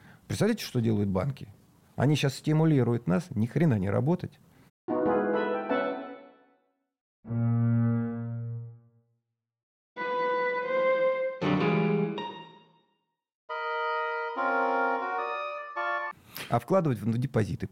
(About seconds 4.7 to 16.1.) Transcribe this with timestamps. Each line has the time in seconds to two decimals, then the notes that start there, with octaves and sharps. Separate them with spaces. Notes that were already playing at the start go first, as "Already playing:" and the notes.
4.88 B3 D#4 F4 F#4
5.06 G#3 B3 E4 F4 G#4 B4
5.33 A4 B4 E5 B5
5.54 G5
5.69 B3 C#4 B4 E5 F#5 A5
7.27 A#2
9.98 B4
10.65 C5
11.42 F2 D3 D#3 F#3 G3
11.60 E3 G3 G#3 F4
12.18 A#5
13.50 A#4 D#5 B5
14.36 C4 C#4 F4 A#4
15.01 F#4 A#4
15.18 D5 D#6
15.76 F4 D5 A5 C#6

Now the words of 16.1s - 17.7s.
а вкладывать в депозиты.